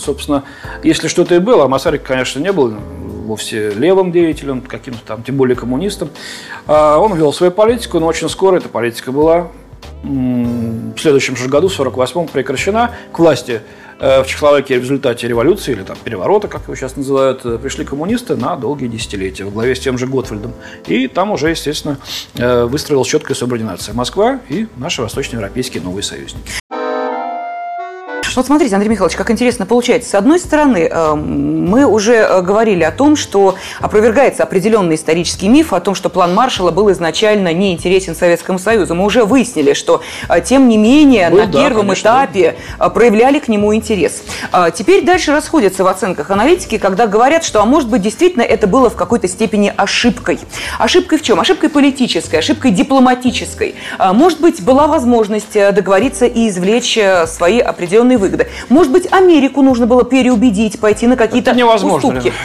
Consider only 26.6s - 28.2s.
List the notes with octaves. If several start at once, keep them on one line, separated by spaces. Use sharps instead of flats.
B3 C4 D#4 A4 G5
F5
F#4
D4 E4 B4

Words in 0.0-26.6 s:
Собственно, если что-то и было, а Масарик, конечно, не был вовсе левым деятелем, каким-то там, тем более коммунистом. А он вел свою политику, но очень скоро эта политика была в следующем же году, в 1948-м, прекращена. К власти в Чехословакии в результате революции или там переворота, как его сейчас называют, э, пришли коммунисты на долгие десятилетия во главе с тем же Готфельдом. И там уже, естественно, э, выстроилась четкая субординация. Москва и наши восточноевропейские новые союзники.